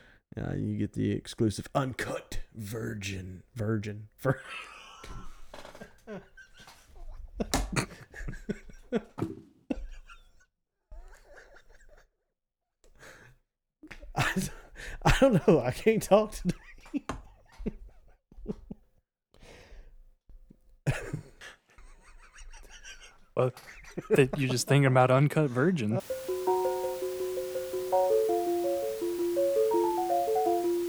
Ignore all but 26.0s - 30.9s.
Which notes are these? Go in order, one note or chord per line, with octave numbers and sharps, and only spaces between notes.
C5
F#4
F#4 F#5 A#5
C5
C5
F#4
F#4
C5
C5
F#4
C#5 F#5 A#5
A4
F4 F5
F4
C#5
A4
F4
F4
C#5
A4
F4 A#5
A5
F4
F#5
C#5 F5
A4
F#5
F4 F5
F4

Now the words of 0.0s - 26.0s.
Uh, you get the exclusive uncut virgin virgin for. I, I don't know. I can't talk today. That you're just thinking about uncut virgins.